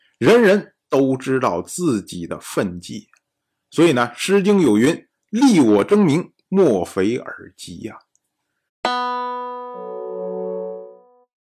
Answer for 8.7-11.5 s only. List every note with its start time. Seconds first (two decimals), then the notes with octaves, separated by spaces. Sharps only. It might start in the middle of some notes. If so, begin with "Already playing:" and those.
8.85 B3
9.76 F#3 A4 C#5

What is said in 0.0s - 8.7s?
人人都知道自己的分际。所以呢，《诗经》有云：“利我争名，莫非尔极呀。”